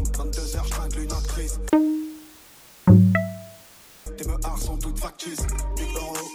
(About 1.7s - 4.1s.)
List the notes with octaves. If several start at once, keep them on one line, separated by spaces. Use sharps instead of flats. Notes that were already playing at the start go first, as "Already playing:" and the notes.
D#4
G#2 F#3
E5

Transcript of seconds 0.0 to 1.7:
22h, j'tringle une actrice.